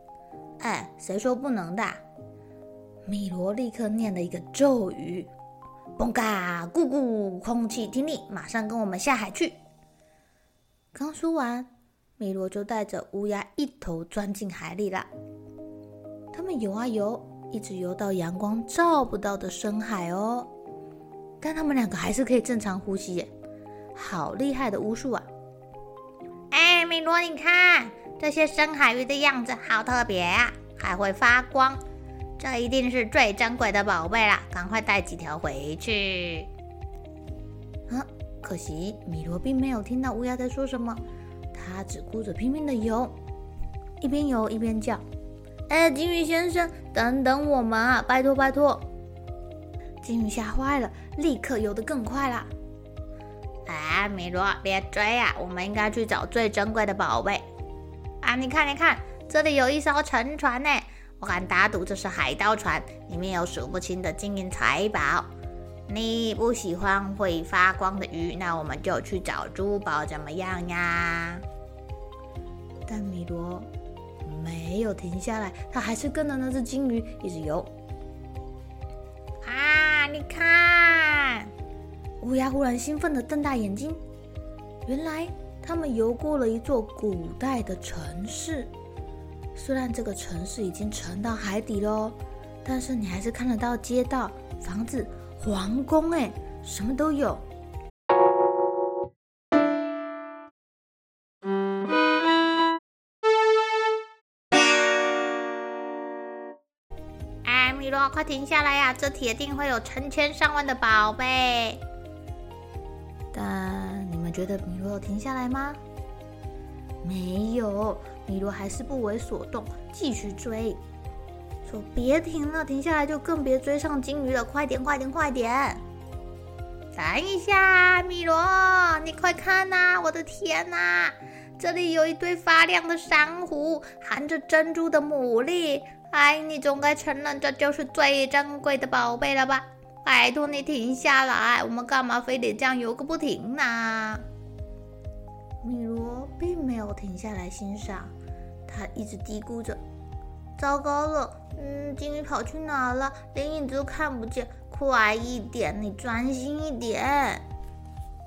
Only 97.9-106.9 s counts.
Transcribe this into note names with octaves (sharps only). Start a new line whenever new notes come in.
F4 F#4 B4 C#5 G#5 A#5
D4 E4
G3
D#4 B4
E4 B5
A4
A#3 D4 F#4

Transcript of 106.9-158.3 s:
哎，米罗，快停下来呀！这铁定会有成千上万的宝贝。但你们觉得米罗有停下来吗？没有，米罗还是不为所动，继续追。说别停了，停下来就更别追上金鱼了。快点，快点，快点！等一下，米罗，你快看呐！我的天呐，这里有一堆发亮的珊瑚，含着珍珠的牡蛎。哎，你总该承认这就是最珍贵的宝贝了吧？拜托你停下来，我们干嘛非得这样游个不停呢？米罗并没有停下来欣赏，他一直嘀咕着：“糟糕了，嗯，金鱼跑去哪了？连影子都看不见。”快一点，你专心一点。